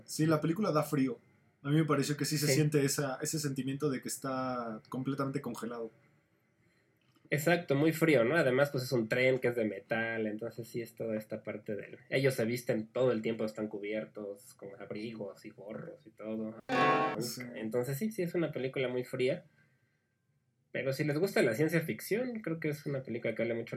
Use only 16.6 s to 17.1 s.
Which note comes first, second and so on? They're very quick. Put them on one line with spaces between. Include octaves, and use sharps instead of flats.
C4 B3 F#3 A3 D#3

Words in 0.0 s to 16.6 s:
Sí, la película da frío. A mí me pareció que sí se Sí. siente esa, ese sentimiento de que está completamente congelado. Exacto, muy frío, ¿no? Además pues es un tren que es de metal, entonces sí es toda esta parte del... Ellos se visten todo el tiempo, están cubiertos con abrigos y gorros y todo.